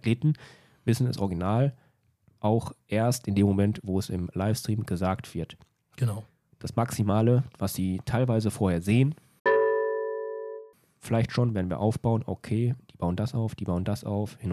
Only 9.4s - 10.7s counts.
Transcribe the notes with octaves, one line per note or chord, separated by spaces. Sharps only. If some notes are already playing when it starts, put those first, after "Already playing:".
G4 A4 C#5 B5 A6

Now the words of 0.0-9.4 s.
Athleten wissen es original auch erst in dem Moment, wo es im Livestream gesagt wird Genau. das Maximale, was sie teilweise vorher sehen,